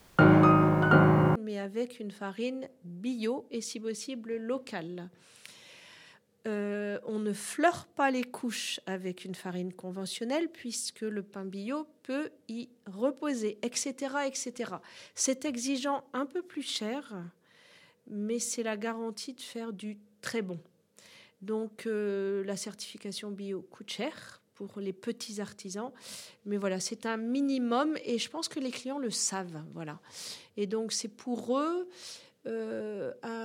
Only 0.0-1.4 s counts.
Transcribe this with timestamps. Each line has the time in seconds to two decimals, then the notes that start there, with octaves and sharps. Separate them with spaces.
0.19 G#1 G#2 D#3 F#3 F6
0.43 D#6
0.82 F#6
0.91 G#1 G#2 D#3 F#3 F6